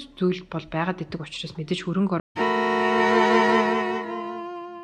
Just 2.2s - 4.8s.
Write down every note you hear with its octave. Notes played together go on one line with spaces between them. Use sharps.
A3 F#4 A#4 B5
F4